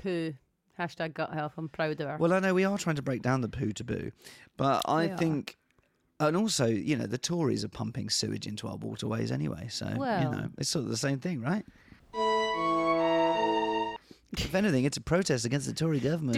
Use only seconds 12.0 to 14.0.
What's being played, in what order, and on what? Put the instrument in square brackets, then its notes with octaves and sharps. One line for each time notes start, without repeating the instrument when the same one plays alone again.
[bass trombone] A3 [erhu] B5
[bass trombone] E3 [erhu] C#6
[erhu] A#5
[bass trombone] A2